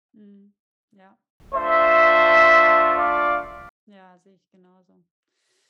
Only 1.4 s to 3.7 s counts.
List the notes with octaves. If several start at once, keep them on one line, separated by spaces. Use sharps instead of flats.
A3 D4 F4 C5 E5
D5 F5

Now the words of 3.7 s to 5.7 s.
ja, sehe ich genauso.